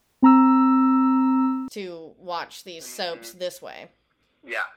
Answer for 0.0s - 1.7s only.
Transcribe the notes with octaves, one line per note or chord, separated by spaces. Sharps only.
C4 A#5 E6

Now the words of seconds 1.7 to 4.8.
to watch these mm-hmm. soaps this way. Yeah,